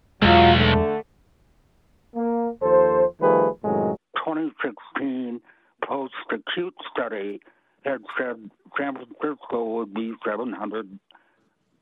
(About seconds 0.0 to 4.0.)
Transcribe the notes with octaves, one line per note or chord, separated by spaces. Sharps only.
B1 E2 F#3 G#3 F4
D3 A3
A#3
D#2 F3 A4 C5
D#3 F3 G3 A3 G#4 B4
F#2 A2 C3 D#3 F#3 G#3